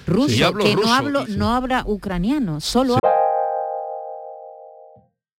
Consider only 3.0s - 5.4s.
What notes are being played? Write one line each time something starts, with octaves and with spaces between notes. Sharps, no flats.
A#4 C5 D#5 F5 G5 G#5